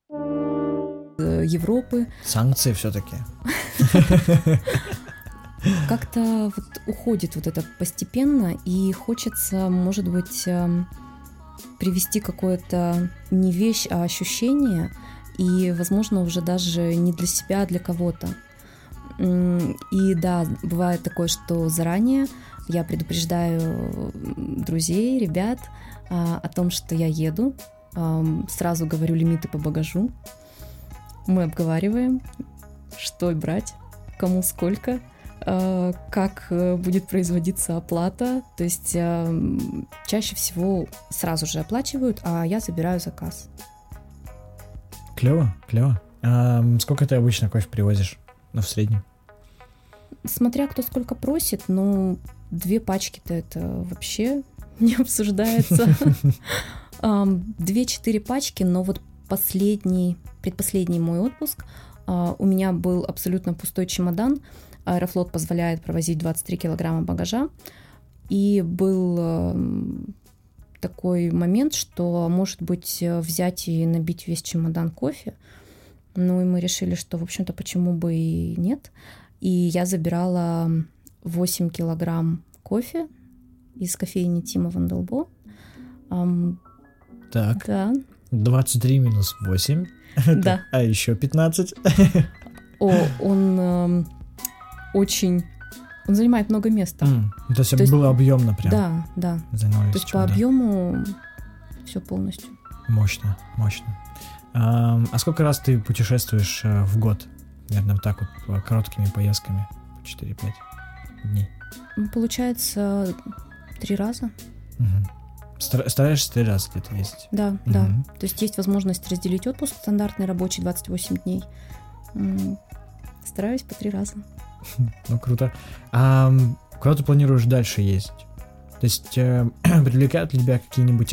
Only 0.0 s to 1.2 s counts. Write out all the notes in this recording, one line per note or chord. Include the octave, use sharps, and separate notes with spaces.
D#2 D4